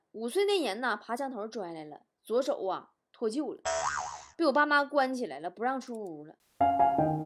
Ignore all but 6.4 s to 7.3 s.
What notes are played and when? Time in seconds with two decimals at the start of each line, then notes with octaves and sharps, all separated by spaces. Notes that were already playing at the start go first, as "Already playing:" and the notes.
6.60 C#4 F5 G#5
6.79 F5 G#5
6.98 D#3 D#5 G5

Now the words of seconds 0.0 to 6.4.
五岁那年呢，爬墙头摔来了，左手啊脱臼了，被我爸妈关起来了，不让出屋了。